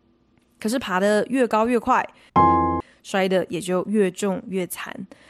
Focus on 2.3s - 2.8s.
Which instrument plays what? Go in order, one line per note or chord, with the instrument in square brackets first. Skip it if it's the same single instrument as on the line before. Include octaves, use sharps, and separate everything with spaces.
[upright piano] F2 E3 G#5 C6